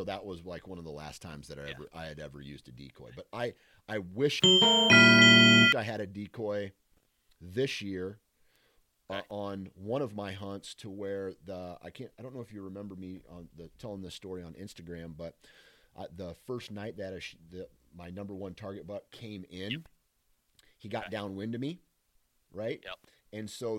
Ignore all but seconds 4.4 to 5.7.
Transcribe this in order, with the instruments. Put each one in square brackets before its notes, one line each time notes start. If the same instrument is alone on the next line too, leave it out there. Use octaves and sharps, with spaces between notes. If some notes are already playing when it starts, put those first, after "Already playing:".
[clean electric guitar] F#3 [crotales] G7
[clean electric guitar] A3 A#4
[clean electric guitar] A#2 G3 E4 [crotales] F6 B6 D#7
[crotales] B6 G7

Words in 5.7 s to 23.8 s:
I had a decoy this year uh, on one of my hunts to where the I can't I don't know if you remember me on the telling this story on Instagram, but uh, the first night that I the, my number one target buck came in, he got Okay. downwind of me, right? Yep. And so